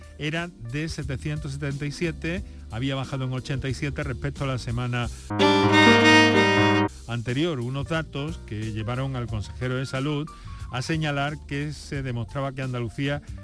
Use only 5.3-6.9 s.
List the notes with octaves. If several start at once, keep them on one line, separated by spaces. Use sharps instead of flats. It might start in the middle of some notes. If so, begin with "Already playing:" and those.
Already playing: G#2
G3 D4
G#2
D#4
A#3
D#4
G#2
G3 D#4
G#2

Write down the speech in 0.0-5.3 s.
era de 777, había bajado en 87 respecto a la semana